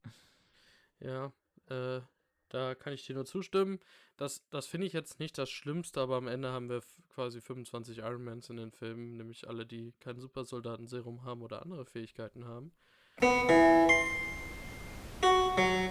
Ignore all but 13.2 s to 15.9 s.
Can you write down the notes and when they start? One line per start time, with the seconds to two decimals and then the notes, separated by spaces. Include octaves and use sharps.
13.22 B3
13.49 E3
13.89 C6
15.23 F#4
15.58 F#3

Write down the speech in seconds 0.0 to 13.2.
ja, äh, da kann ich dir nur zustimmen. Das, das finde ich jetzt nicht das Schlimmste, aber am Ende haben wir quasi 25 Ironmans in den Filmen, nämlich alle, die kein Supersoldatenserum haben oder andere Fähigkeiten haben.